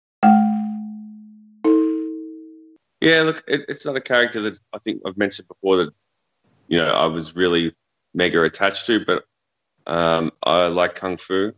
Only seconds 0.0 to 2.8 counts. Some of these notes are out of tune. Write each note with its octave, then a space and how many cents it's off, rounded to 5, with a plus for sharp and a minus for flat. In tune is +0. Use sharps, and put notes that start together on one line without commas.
G#3 +45 G5 -20
D#4 +45 A4 +15